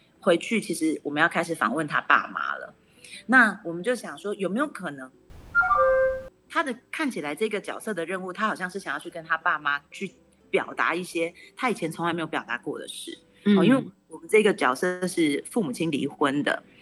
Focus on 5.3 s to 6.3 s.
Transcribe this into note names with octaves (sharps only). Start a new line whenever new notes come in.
F6
F#5
D6
C5